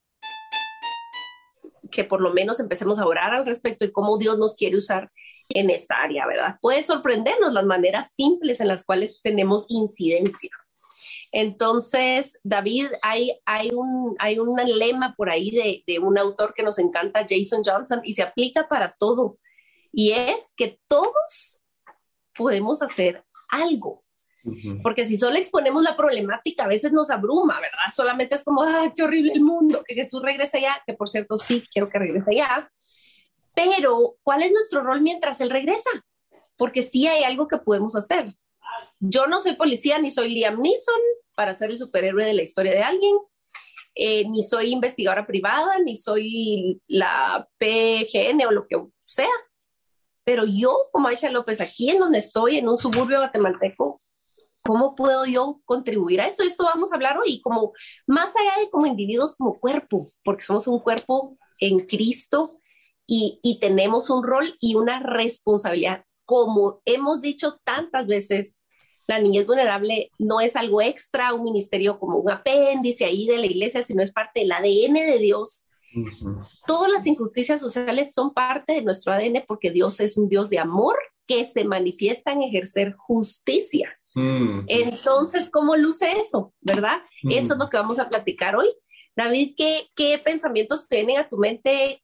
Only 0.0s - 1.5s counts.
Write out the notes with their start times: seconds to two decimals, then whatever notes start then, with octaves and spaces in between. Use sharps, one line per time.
0.23 A5
0.52 A5
0.83 A#5
1.13 B5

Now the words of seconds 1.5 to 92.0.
que por lo menos empecemos a orar al respecto y cómo Dios nos quiere usar en esta área, ¿verdad? Puede sorprendernos las maneras simples en las cuales tenemos incidencia. Entonces, David, hay, hay, un, hay un lema por ahí de, de un autor que nos encanta, Jason Johnson, y se aplica para todo. Y es que todos podemos hacer algo. Porque si solo exponemos la problemática, a veces nos abruma, ¿verdad? Solamente es como, ¡ay, qué horrible el mundo! Que Jesús regrese allá, que por cierto sí, quiero que regrese allá. Pero, ¿cuál es nuestro rol mientras Él regresa? Porque sí hay algo que podemos hacer. Yo no soy policía ni soy Liam Neeson, para ser el superhéroe de la historia de alguien. Eh, ni soy investigadora privada, ni soy la PGN o lo que sea. Pero yo, como Aisha López, aquí en donde estoy, en un suburbio guatemalteco, ¿cómo puedo yo contribuir a esto? Esto vamos a hablar hoy, como más allá de como individuos, como cuerpo, porque somos un cuerpo en Cristo y, y tenemos un rol y una responsabilidad. Como hemos dicho tantas veces, la niñez vulnerable no es algo extra, un ministerio como un apéndice ahí de la iglesia, sino es parte del ADN de Dios. Todas las injusticias sociales son parte de nuestro ADN porque Dios es un Dios de amor que se manifiesta en ejercer justicia. Entonces, ¿cómo luce eso? ¿Verdad? Eso es lo que vamos a platicar hoy. David, ¿qué, qué pensamientos tienen a tu mente?